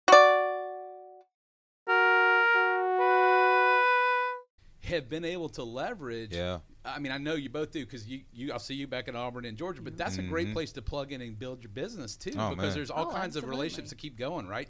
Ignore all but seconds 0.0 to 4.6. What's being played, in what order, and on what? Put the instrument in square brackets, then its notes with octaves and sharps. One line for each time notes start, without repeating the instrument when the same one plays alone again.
[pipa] F#4 D5
[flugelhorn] F#4 [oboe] A#4
[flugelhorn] F#4
[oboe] B4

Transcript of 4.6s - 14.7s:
have been able to leverage. Yeah. I mean, I know you both do because you, you, I'll see you back in Auburn and Georgia, but that's a great Mhm. place to plug in and build your business too, Oh, because man. there's all Oh, kinds of relationships that keep going, right?